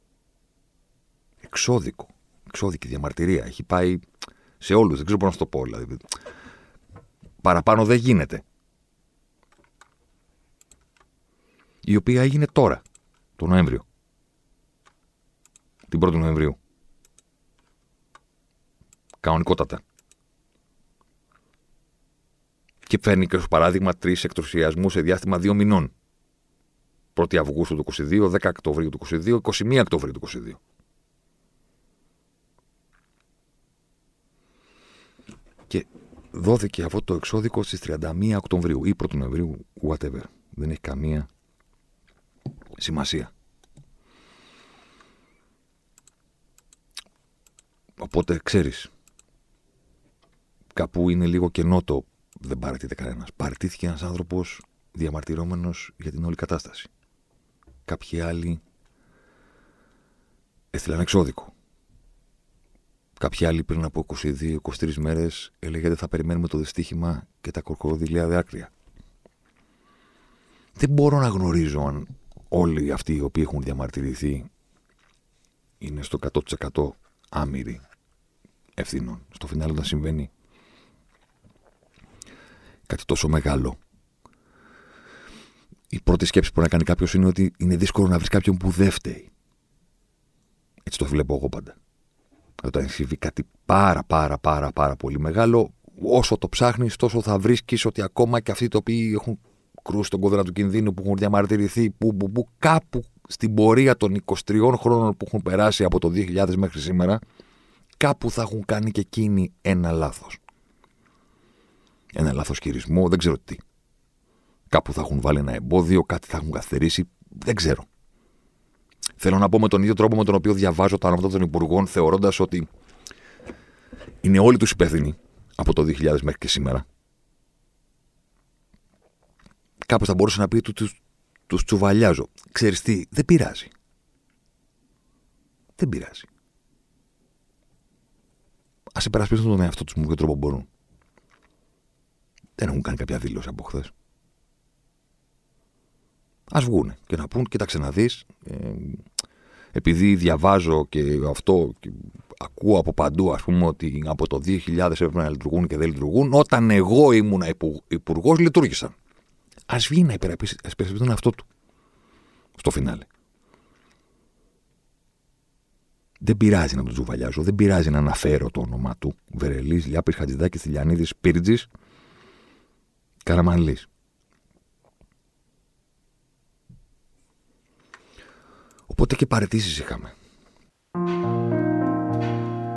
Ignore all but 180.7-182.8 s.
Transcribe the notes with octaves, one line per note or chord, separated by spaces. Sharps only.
F3
A#2
D#4
C4
A#2